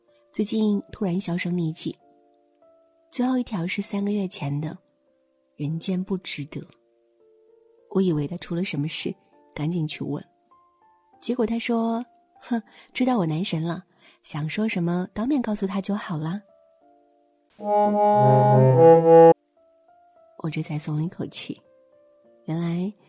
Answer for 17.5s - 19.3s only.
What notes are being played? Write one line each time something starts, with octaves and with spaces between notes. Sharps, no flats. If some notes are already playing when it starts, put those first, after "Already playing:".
G#3
G#3
C3
C3
E3
E3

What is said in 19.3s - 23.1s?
我这才松了一口气，原来